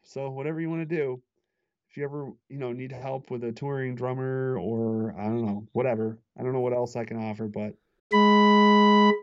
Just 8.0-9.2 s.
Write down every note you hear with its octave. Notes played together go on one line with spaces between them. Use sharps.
G#3 B5